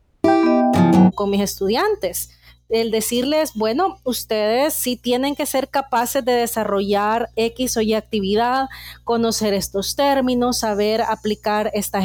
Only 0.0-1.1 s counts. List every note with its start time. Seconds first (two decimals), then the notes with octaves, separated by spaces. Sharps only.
0.24 E4 G4 G5
0.43 B3 D#5
0.73 C#3 E3 F3
0.93 D#2 G#2 F#3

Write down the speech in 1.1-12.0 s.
con mis estudiantes el decirles, bueno, ustedes sí tienen que ser capaces de desarrollar X o Y actividad, conocer estos términos, saber aplicar estas